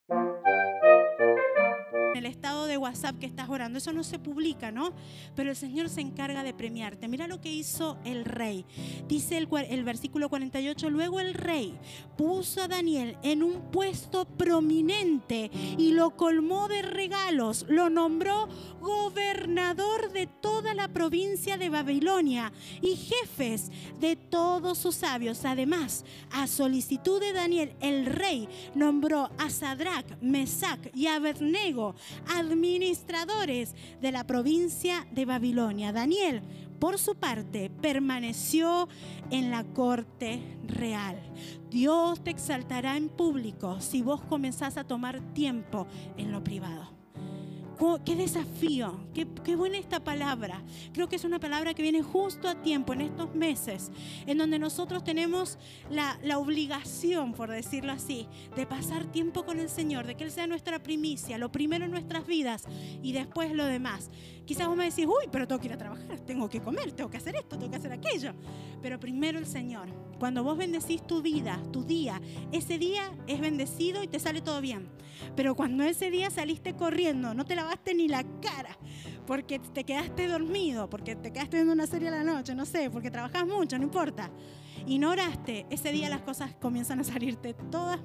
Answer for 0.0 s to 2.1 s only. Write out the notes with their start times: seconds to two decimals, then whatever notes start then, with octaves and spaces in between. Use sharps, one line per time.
0.09 F3 A#3
0.46 G2 G5
0.82 F3 A#3 D#5
1.19 A#2 D5
1.37 C5
1.56 A#3 D5
1.60 G3
1.92 A#2 D5